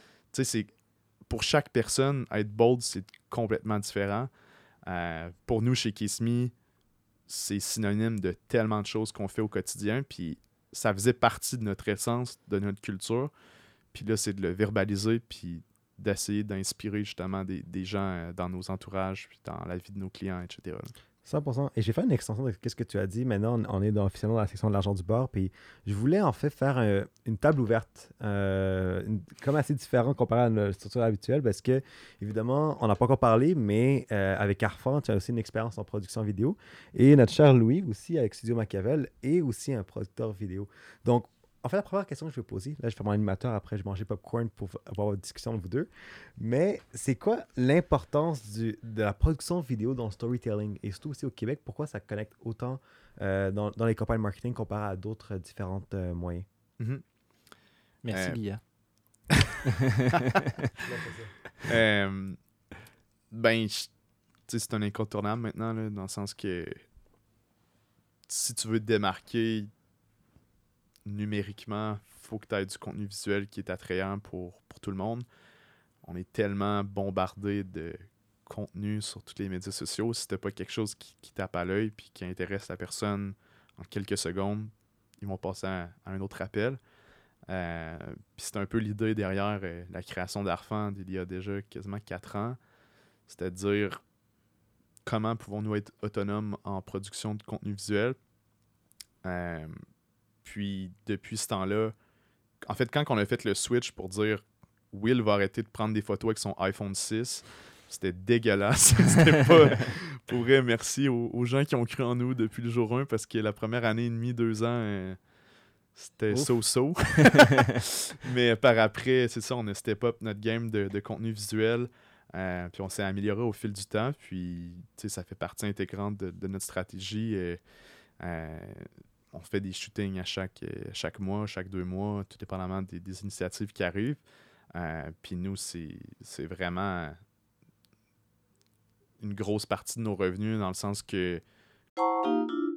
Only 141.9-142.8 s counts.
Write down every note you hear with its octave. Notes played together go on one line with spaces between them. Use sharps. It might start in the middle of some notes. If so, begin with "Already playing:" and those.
E4 C5 F#5 A5 A#5 C#6
A#3 D#4 F4 G4 F5
D4 E4 F4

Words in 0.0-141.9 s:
Tu sais, c'est pour chaque personne, être bold, c'est complètement différent. Euh, pour nous, chez Kiss Me, c'est synonyme de tellement de choses qu'on fait au quotidien. Puis ça faisait partie de notre essence, de notre culture. Puis là, c'est de le verbaliser, puis d'essayer d'inspirer justement des, des gens euh, dans nos entourages, puis dans la vie de nos clients, etc. 100%. Et j'ai fait une extension de ce que tu as dit. Maintenant, on est officiellement dans la section de l'argent du bord. Puis je voulais en fait faire une table ouverte, euh, comme assez différent comparé à notre structure habituelle, parce que, évidemment, on n'a pas encore parlé, mais euh, avec Arfan, tu as aussi une expérience en production vidéo. Et notre cher Louis, aussi avec Studio Machiavel, est aussi un producteur vidéo. Donc, en fait, la première question que je vais poser, là, je fais mon animateur, après, je vais manger popcorn pour avoir une discussion de vous deux. Mais c'est quoi l'importance de la production vidéo dans le storytelling? Et surtout aussi au Québec? Pourquoi ça connecte autant euh, dans, dans les campagnes marketing comparé à d'autres euh, différents euh, moyens? Merci, Euh, Guilla. Euh, ben, je- tu sais, c'est un incontournable maintenant, là, dans le sens que si tu veux te démarquer numériquement, faut que tu aies du contenu visuel qui est attrayant pour, tout le monde. On est tellement bombardé de contenu sur tous les médias sociaux. Si t'as pas quelque chose qui, tape à l'œil puis qui intéresse la personne en quelques secondes, ils vont passer à, un autre appel. Euh, c'est un peu l'idée derrière euh, la création d'Arfan d'il y a déjà quasiment quatre ans. C'est-à-dire comment pouvons-nous être autonomes en production de contenu visuel? Euh, puis depuis ce temps-là, en fait, quand on a fait le switch pour dire Will va arrêter de prendre des photos avec son iPhone 6, c'était dégueulasse. c'était pas. Pour vrai, merci aux, aux gens qui ont cru en nous depuis le jour 1 parce que la première année et demie, deux ans, euh, c'était so-so. Mais par après, c'est ça, on a step up notre game de, de contenu visuel. euh, puis on s'est amélioré au fil du temps. Puis, tu sais, ça fait partie intégrante de, de notre stratégie. euh, on fait des shootings à chaque, euh, chaque mois, chaque deux mois, tout dépendamment des, initiatives qui arrivent. Euh, puis nous, c'est vraiment une grosse partie de nos revenus dans le sens que